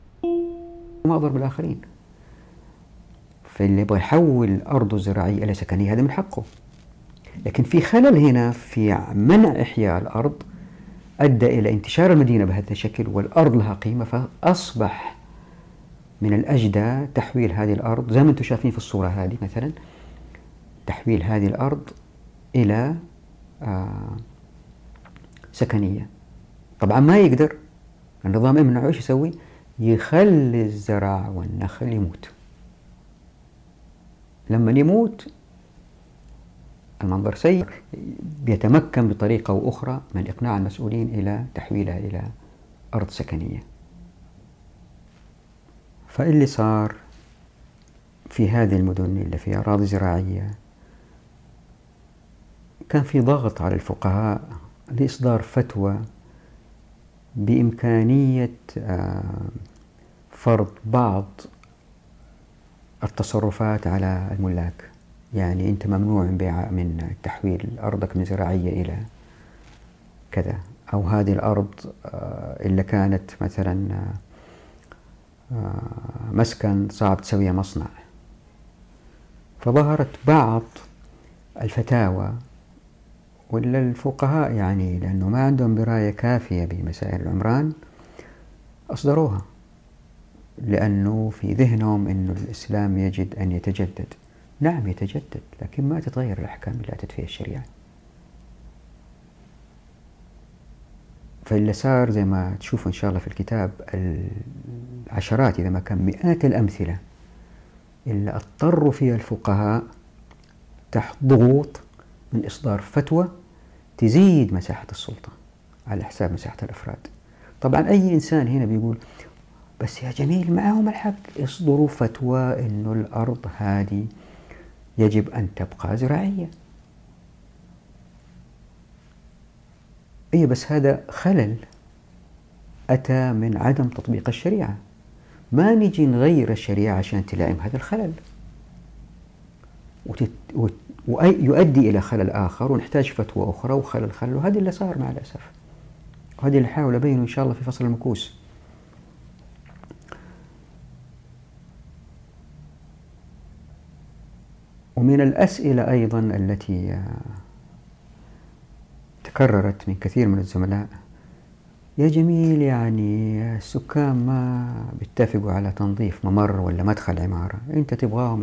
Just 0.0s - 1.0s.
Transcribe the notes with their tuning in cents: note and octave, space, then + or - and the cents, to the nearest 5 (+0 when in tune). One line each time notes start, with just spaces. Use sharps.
F4 -35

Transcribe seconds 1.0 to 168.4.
ما أضر بالآخرين فاللي يبغى يحول أرضه الزراعية إلى سكنية هذا من حقه. لكن في خلل هنا في منع إحياء الأرض أدى إلى انتشار المدينة بهذا الشكل والأرض لها قيمة فأصبح من الأجدى تحويل هذه الأرض زي ما أنتم شايفين في الصورة هذه مثلا تحويل هذه الأرض إلى آه سكنية. طبعا ما يقدر النظام يمنعه إيش يسوي؟ يخلي الزرع والنخل يموت. لما يموت المنظر سيء بيتمكن بطريقة أو أخرى من إقناع المسؤولين إلى تحويلها إلى أرض سكنية. فإللي صار في هذه المدن اللي فيها أراضي زراعية كان في ضغط على الفقهاء لإصدار فتوى بإمكانية آه، فرض بعض التصرفات على الملاك. يعني أنت ممنوع من بيع من تحويل أرضك من زراعية إلى كذا. أو هذه الأرض آه، اللي كانت مثلا آه، مسكن صعب تسويها مصنع. فظهرت بعض الفتاوى ولا الفقهاء يعني لأنه ما عندهم دراية كافية بمسائل العمران أصدروها لأنه في ذهنهم أن الإسلام يجد أن يتجدد. نعم يتجدد لكن ما تتغير الأحكام اللي أتت فيها الشريعة. فاللي صار زي ما تشوفوا إن شاء الله في الكتاب العشرات إذا ما كان مئات الأمثلة اللي أضطروا فيها الفقهاء تحت ضغوط من إصدار فتوى تزيد مساحة السلطة على حساب مساحة الأفراد. طبعا أي إنسان هنا بيقول بس يا جميل معهم الحق. يصدروا فتوى أنه الأرض هذه يجب أن تبقى زراعية. أي بس هذا خلل. أتى من عدم تطبيق الشريعة. ما نجي نغير الشريعة عشان تلائم هذا الخلل. وتت... ويؤدي إلى خلل آخر ونحتاج فتوى أخرى وخلل خلل. وهذا اللي صار مع الأسف. وهذا اللي حاول أبينه إن شاء الله في فصل المكوس. ومن الأسئلة أيضا التي تكررت من كثير من الزملاء. يا جميل يعني السكان ما بيتفقوا على تنظيف ممر ولا مدخل عمارة. أنت تبغاهم